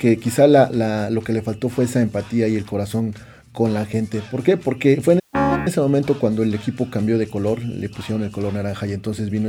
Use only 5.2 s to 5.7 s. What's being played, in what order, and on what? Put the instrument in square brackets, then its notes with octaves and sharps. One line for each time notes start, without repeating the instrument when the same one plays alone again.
[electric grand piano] D2 [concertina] C#4
[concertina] F4